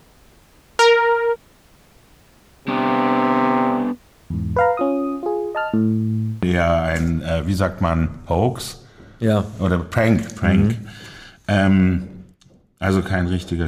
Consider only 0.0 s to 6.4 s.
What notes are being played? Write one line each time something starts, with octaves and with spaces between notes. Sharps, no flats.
A#4
C3 B3 D4
E2 G#2
B4 F5 A#5
C#4 F4 D#6
F4 G#4
D#5 A5 F6
A2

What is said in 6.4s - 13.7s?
eher ein, äh, wie sagt man, Hoax ja. Oder Prank, Prank. Mhm. Ähm, also kein richtiger